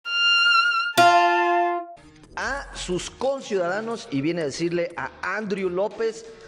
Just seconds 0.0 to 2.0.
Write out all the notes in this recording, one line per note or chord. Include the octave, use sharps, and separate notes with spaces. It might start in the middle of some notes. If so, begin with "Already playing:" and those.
F6
F4 A5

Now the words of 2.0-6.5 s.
a sus conciudadanos y viene a decirle a Andrew López,